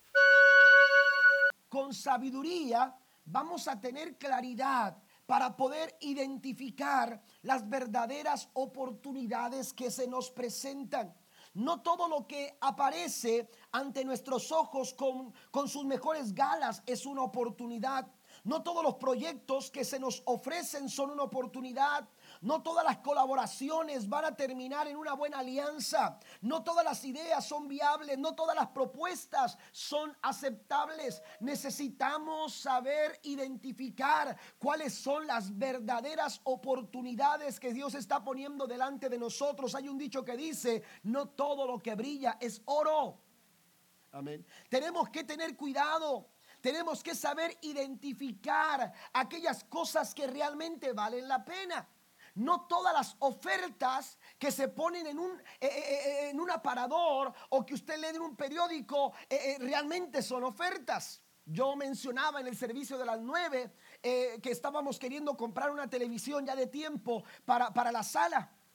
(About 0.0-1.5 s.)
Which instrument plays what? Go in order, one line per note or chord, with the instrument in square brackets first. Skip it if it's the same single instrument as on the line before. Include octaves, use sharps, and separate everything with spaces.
[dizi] C#5 [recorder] F#6